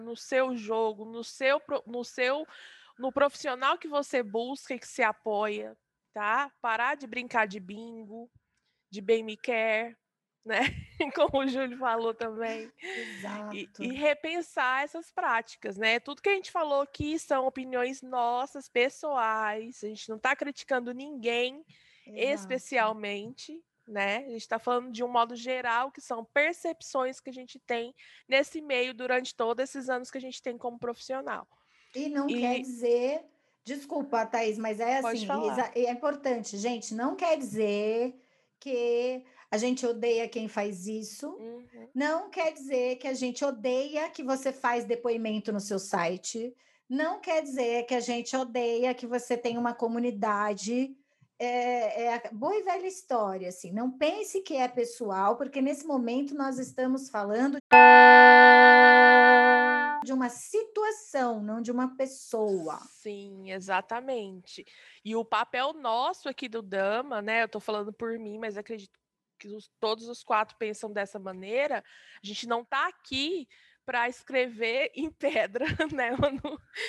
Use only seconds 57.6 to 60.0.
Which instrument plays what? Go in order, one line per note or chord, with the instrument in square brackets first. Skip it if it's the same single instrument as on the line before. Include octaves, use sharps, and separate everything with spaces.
[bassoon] B3 [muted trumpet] D4 [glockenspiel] A5